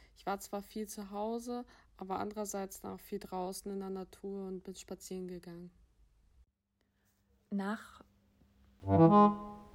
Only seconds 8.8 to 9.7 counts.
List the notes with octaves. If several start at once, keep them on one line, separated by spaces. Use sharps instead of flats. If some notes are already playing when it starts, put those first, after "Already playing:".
G2
E3
G#3